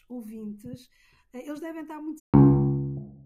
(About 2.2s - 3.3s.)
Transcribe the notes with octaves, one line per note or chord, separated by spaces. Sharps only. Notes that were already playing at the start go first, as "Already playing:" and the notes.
C#2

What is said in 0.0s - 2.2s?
ouvintes. Eh, eles devem estar muito